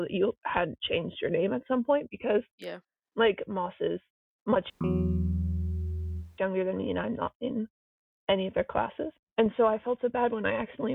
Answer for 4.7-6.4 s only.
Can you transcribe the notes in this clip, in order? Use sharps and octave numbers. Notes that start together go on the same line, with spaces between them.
E2 F#3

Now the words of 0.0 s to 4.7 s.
that you had changed your name at some point because Yeah. like Moss is much